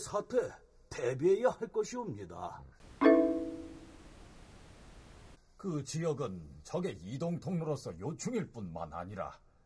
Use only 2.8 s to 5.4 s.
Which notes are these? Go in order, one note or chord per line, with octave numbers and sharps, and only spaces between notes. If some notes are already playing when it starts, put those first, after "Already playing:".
C#4 D#4 E4 A4 B4 E5